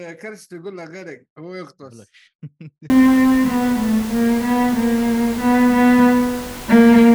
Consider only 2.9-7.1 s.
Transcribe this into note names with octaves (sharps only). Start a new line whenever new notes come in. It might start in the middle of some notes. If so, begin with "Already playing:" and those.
Already playing: C4
B3
A3
A#3
B3
A#3
B3
B3
A#3